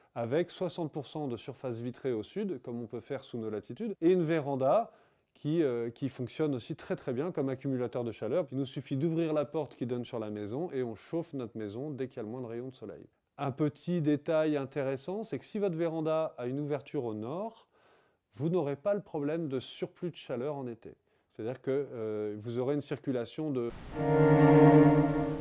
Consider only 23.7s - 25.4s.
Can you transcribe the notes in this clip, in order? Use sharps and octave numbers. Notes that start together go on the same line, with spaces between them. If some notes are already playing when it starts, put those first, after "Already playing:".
D3 D#3 C#4 D4 A#4 F5